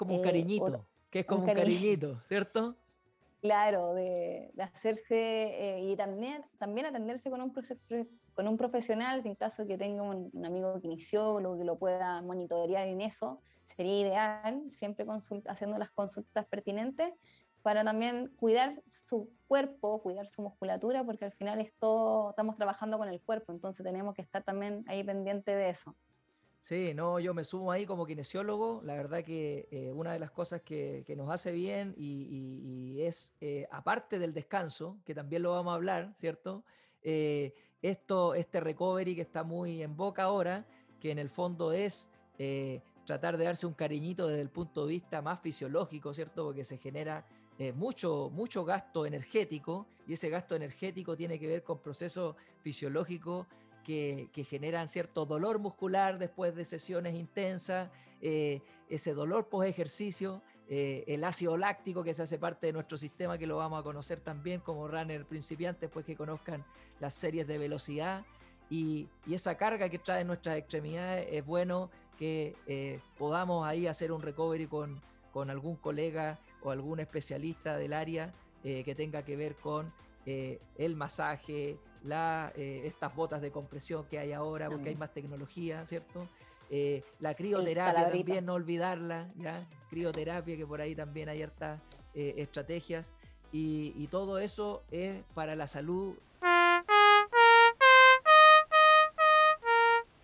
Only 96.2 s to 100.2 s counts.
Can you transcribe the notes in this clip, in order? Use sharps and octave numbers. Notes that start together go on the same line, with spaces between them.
F4
G#4
A#4
C5
D#5
D#5
D#5
A#4